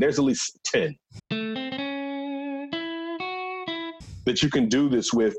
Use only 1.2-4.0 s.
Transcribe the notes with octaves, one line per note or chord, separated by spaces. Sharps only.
A3
C4
C4
C#4
E4
F#4
E4